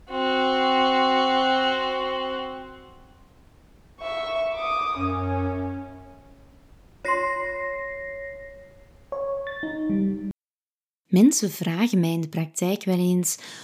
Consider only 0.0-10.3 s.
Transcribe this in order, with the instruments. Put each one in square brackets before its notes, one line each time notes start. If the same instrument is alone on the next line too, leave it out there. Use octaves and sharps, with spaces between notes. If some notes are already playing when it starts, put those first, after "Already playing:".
[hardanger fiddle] C4 F#4
[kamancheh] E5 C#6
D6 D#6
[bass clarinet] F#2 [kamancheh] C#4
[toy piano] F4 C6 [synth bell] C#5 A#6 C7
[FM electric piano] C#5
A6
D#4
G3